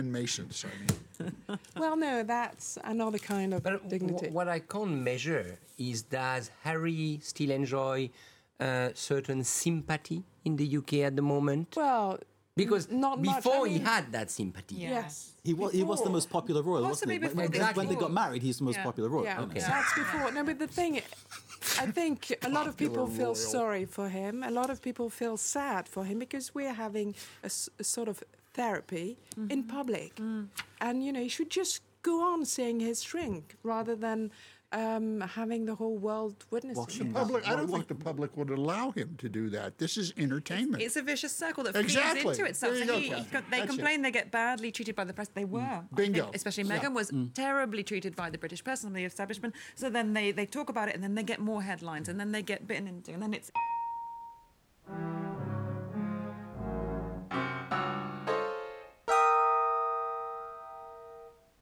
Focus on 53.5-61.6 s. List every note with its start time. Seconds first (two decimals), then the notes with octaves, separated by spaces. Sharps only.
53.55 A#5
54.86 E3 G3
55.37 G#2 C#3 F#3
55.87 F3 G#3
56.52 A1 F#2
57.31 F#2 C3
57.71 C#2 G2 F#4 C#5 E6
58.27 F4 G#4 A4 C5 C#5 D#5
59.08 A#4 E5 G5 D#6